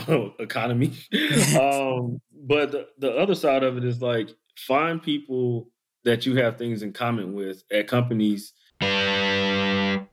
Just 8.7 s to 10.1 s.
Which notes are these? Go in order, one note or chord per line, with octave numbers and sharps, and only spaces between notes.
G3 B4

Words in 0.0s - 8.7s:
economy. um, but the, the other side of it is like find people that you have things in common with at companies